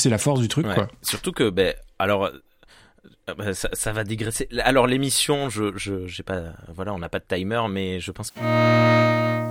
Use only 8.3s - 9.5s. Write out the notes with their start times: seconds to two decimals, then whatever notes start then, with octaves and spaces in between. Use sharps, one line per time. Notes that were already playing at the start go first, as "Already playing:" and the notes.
8.40 A#2 D#4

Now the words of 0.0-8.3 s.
c'est la force du truc quoi. Surtout que ben alors ça, ça, va digresser. Alors l'émission, je, je, j'ai pas, voilà, on n'a pas de timer, mais je pense